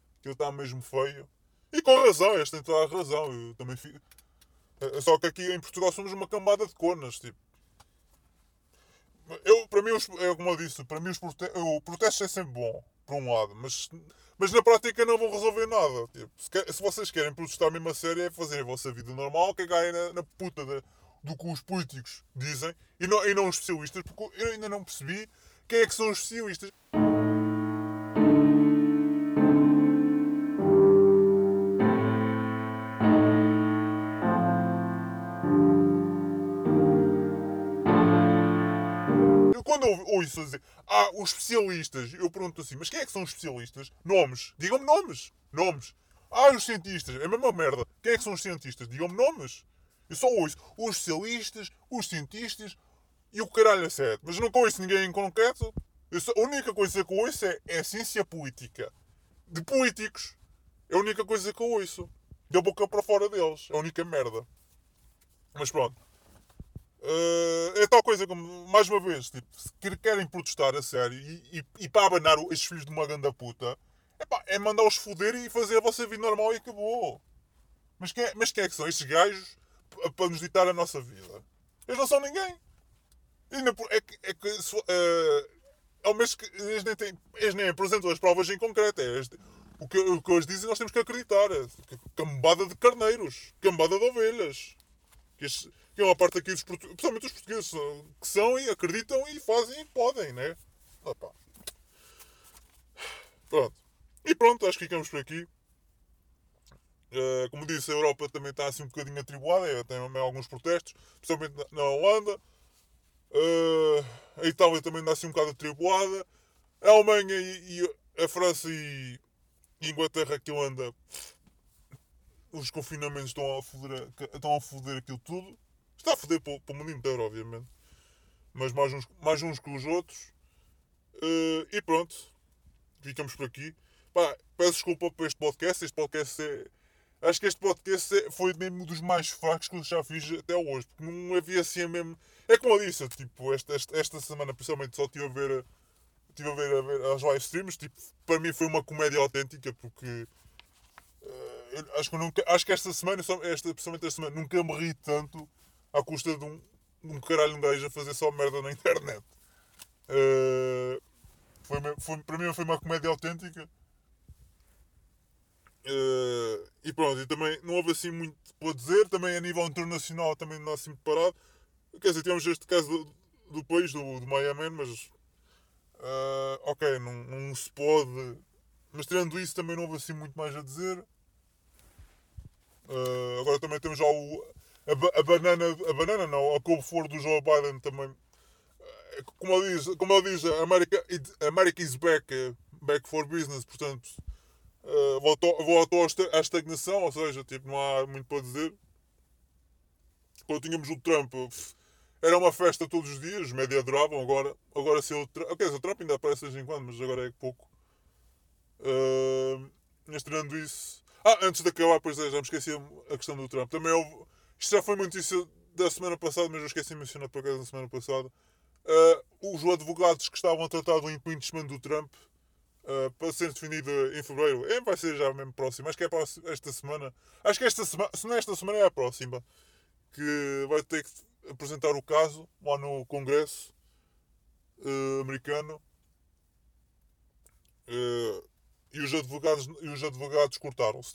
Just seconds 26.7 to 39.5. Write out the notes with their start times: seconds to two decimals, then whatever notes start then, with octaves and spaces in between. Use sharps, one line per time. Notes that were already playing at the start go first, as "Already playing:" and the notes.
26.93 A2 A3 D#4
28.16 D3 A3 D#4
29.36 D3 A3 C4 D#4
30.58 G2 D#3 G3
31.79 A2 A3 C4
33.00 A2 A3 D#4
34.22 A2 F3 C4
35.43 G2 D3 F3
36.65 G2 D#3 A#3
37.86 A2 F3 A3 D4 F4
39.07 D3 G3 A#3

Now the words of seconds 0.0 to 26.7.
Aquilo está mesmo feio. E com razão, eles têm toda a razão. Eu também fico. É, só que aqui em Portugal somos uma camada de conas, tipo. Eu, para mim, é como eu disse, para mim os prote o protesto é sempre bom, por um lado, mas, mas na prática não vão resolver nada. Tipo, se, se vocês querem protestar mesmo a sério, é fazerem a vossa vida normal, cagarem na, na puta de, do que os políticos dizem e não, e não os especialistas, porque eu ainda não percebi quem é que são os especialistas.